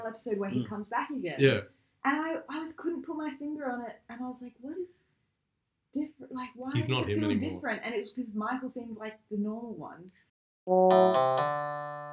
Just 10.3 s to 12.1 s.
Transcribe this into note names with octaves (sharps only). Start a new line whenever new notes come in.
F#3
A2
C3
D3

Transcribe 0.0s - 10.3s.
final episode where he Mm. comes back again. yeah. and I I was couldn't put my finger on it, and I was like, what is different? Like why He's does not it him feel anymore. different? And it was because Michael seemed like the normal one,